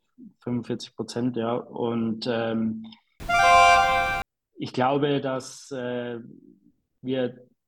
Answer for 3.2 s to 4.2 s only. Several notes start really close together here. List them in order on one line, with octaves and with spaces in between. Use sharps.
F5 D6 G5 C5